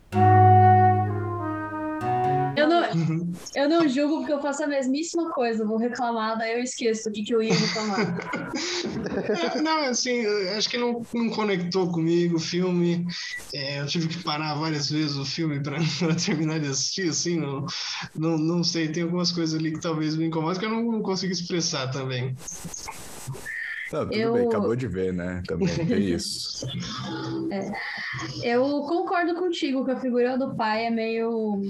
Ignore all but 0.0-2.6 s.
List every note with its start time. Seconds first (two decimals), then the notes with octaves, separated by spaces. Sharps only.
0.12 G#2 F#4
1.06 G#4
1.10 F4
1.38 D#4
1.70 D#4
2.01 B2 F#4
2.24 C#3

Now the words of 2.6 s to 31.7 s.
eu, não, eu não julgo porque eu faço a mesmíssima coisa. Vou reclamar, daí eu esqueço o que, que eu ia reclamar. É, não, assim, acho que não, não conectou comigo o filme. É, eu tive que parar várias vezes o filme para terminar de assistir, assim. Não, não, não sei, tem algumas coisas ali que talvez me incomodem que eu não, não consigo expressar também. Tá, tudo eu... bem, acabou de ver, né? Também tem isso. É. Eu concordo contigo que a figura do pai é meio.